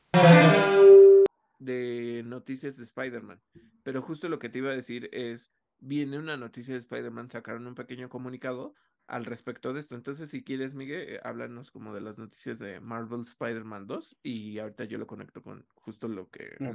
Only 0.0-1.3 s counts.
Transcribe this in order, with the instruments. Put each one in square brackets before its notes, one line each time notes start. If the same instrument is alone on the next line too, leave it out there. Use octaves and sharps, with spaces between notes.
[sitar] F3
E3
D4
D#3
G3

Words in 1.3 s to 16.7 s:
de noticias de Spider-Man. Pero justo lo que te iba a decir es, viene una noticia de Spider-Man, sacaron un pequeño comunicado al respecto de esto. Entonces, si quieres, Miguel, háblanos como de las noticias de Marvel Spider-Man 2 y ahorita yo lo conecto con justo lo que Ok.